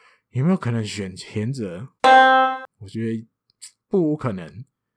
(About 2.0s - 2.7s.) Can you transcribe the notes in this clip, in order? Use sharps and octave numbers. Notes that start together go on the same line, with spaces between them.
C4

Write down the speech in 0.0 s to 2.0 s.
有没有可能选田泽？